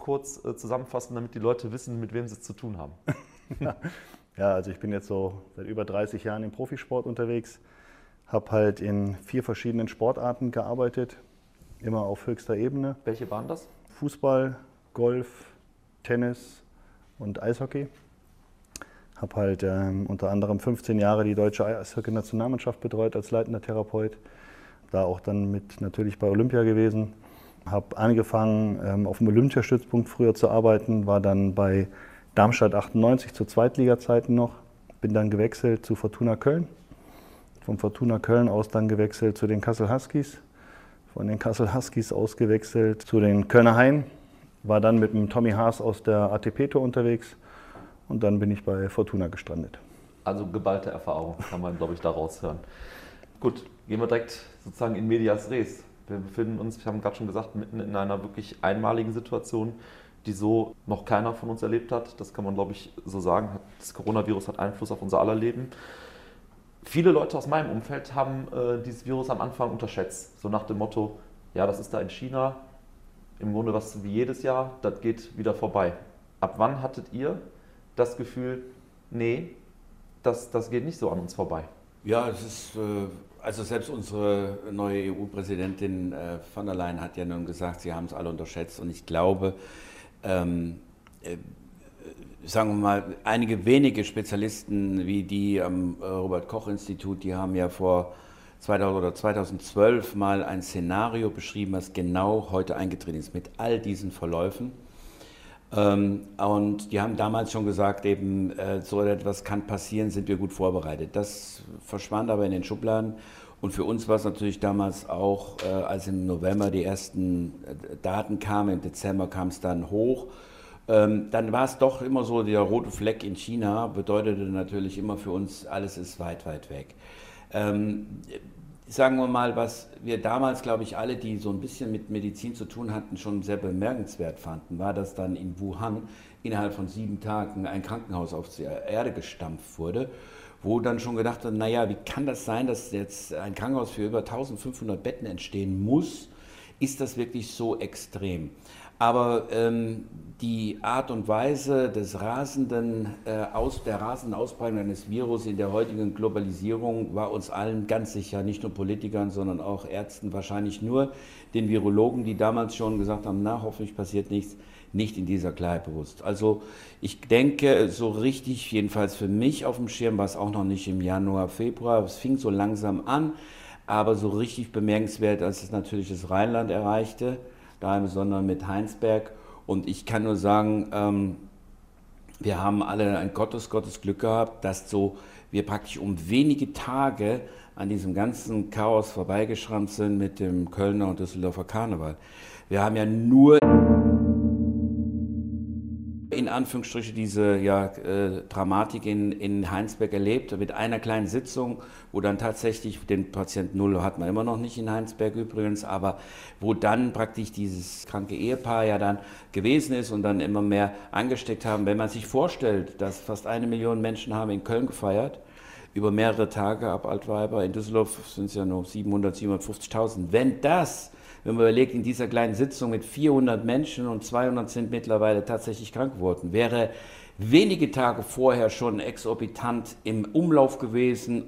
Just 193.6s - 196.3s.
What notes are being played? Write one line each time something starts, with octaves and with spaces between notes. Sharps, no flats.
E2 A#2 A3 A#3 D4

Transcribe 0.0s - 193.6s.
kurz äh, zusammenfassen, damit die Leute wissen, mit wem sie es zu tun haben. Ja, also ich bin jetzt so seit über 30 Jahren im Profisport unterwegs, habe halt in vier verschiedenen Sportarten gearbeitet, immer auf höchster Ebene. Welche waren das? Fußball, Golf, Tennis und Eishockey. Habe halt ähm, unter anderem 15 Jahre die deutsche Eishockey-Nationalmannschaft betreut als leitender Therapeut. Da auch dann mit natürlich bei Olympia gewesen. Habe angefangen ähm, auf dem Olympiastützpunkt früher zu arbeiten, war dann bei Darmstadt 98 zu Zweitliga-Zeiten noch. Bin dann gewechselt zu Fortuna Köln. Vom Fortuna Köln aus dann gewechselt zu den Kassel Huskies. Von den Kassel Huskies ausgewechselt zu den Kölner Hain. War dann mit dem Tommy Haas aus der ATP-Tour unterwegs. Und dann bin ich bei Fortuna gestrandet. Also geballte Erfahrung, kann man, glaube ich, daraus hören. Gut, gehen wir direkt sozusagen in medias res. Wir befinden uns, wir haben gerade schon gesagt, mitten in einer wirklich einmaligen Situation, die so noch keiner von uns erlebt hat. Das kann man, glaube ich, so sagen. Das Coronavirus hat Einfluss auf unser aller Leben. Viele Leute aus meinem Umfeld haben äh, dieses Virus am Anfang unterschätzt. So nach dem Motto, ja, das ist da in China, im Grunde was wie jedes Jahr, das geht wieder vorbei. Ab wann hattet ihr das Gefühl, nee, das, das geht nicht so an uns vorbei? Ja, es ist, äh, also selbst unsere neue EU-Präsidentin äh, von der Leyen hat ja nun gesagt, sie haben es alle unterschätzt. Und ich glaube, ähm, äh, sagen wir mal, einige wenige Spezialisten wie die am äh, Robert-Koch-Institut, die haben ja vor 2000 oder 2012 mal ein Szenario beschrieben, was genau heute eingetreten ist, mit all diesen Verläufen. Ähm, und die haben damals schon gesagt, eben äh, so etwas kann passieren, sind wir gut vorbereitet. Das verschwand aber in den Schubladen. Und für uns war es natürlich damals auch, äh, als im November die ersten äh, Daten kamen, im Dezember kam es dann hoch. Ähm, dann war es doch immer so, der rote Fleck in China bedeutete natürlich immer für uns, alles ist weit, weit weg. Ähm, sagen wir mal, was wir damals, glaube ich, alle, die so ein bisschen mit Medizin zu tun hatten, schon sehr bemerkenswert fanden, war, dass dann in Wuhan innerhalb von sieben Tagen ein Krankenhaus auf die Erde gestampft wurde, wo dann schon gedacht wird, naja, wie kann das sein, dass jetzt ein Krankenhaus für über 1500 Betten entstehen muss? Ist das wirklich so extrem? Aber ähm, die Art und Weise des rasenden, äh, aus, der rasenden Ausbreitung eines Virus in der heutigen Globalisierung war uns allen ganz sicher, nicht nur Politikern, sondern auch Ärzten, wahrscheinlich nur den Virologen, die damals schon gesagt haben, na, hoffentlich passiert nichts, nicht in dieser Klarheit bewusst. Also ich denke, so richtig, jedenfalls für mich auf dem Schirm war es auch noch nicht im Januar, Februar. Es fing so langsam an, aber so richtig bemerkenswert, als es natürlich das Rheinland erreichte da im Besonderen mit Heinsberg. Und ich kann nur sagen, ähm, wir haben alle ein Gottes, Gottes Glück gehabt, dass so wir praktisch um wenige Tage an diesem ganzen Chaos vorbeigeschrammt sind mit dem Kölner und Düsseldorfer Karneval. Wir haben ja nur